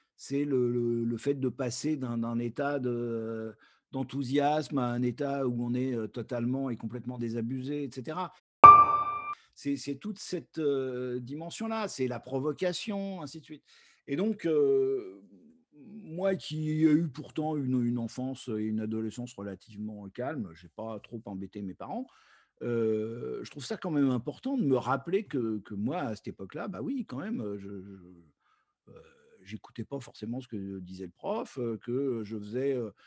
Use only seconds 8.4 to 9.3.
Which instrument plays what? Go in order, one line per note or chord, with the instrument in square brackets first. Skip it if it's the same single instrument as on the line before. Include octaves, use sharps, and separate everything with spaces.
[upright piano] D6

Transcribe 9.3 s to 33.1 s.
C'est toute cette euh, dimension-là, c'est la provocation, ainsi de suite. Et donc, euh, moi qui ai eu pourtant une, enfance et une adolescence relativement calme, je n'ai pas trop embêté mes parents, je trouve ça quand même important de me rappeler que, moi, à cette époque-là, bah oui, quand même, je, j'écoutais pas forcément ce que disait le prof, que je faisais